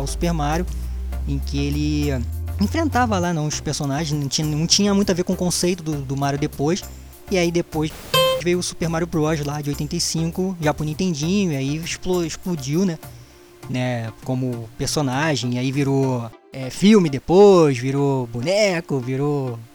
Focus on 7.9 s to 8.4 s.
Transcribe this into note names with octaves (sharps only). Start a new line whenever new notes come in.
C5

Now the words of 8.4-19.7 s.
veio o Super Mario Bros. lá de 85, já pro Nintendinho, e aí explodiu, né? né, como personagem, aí virou é, filme depois, virou boneco, virou,